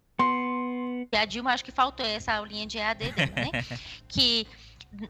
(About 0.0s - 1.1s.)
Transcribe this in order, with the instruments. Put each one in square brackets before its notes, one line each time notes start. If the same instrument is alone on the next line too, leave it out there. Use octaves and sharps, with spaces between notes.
[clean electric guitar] B3 [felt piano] C6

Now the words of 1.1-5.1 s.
E a Dilma acho que faltou essa aulinha de EAD dele, né? que